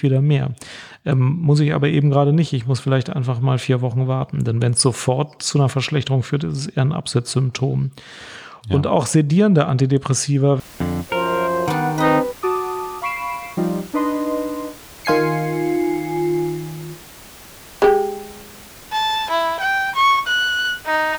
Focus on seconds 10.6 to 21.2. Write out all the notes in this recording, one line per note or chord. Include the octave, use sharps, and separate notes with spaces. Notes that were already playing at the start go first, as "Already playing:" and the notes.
F2 D3
F#2 F3 A#4 C5
D#3 G3 B3 D4 F#5
C4 D#4 B4 D#5
F#4 A5 D6 D#6
F5 B5 C#6 C7 D7 E7
F3 G3 D#4 F4
D4 D#4 B4 D#5 C6
D#3 F4 G#5 C7 C#7
G#3 G4
A5
E4
G5
C#6
F#6
D#4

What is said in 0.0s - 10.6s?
wieder mehr. Ähm, muss ich aber eben gerade nicht. Ich muss vielleicht einfach mal vier Wochen warten, denn wenn es sofort zu einer Verschlechterung führt, ist es eher ein Absetzsymptom. Und auch sedierende Antidepressiva,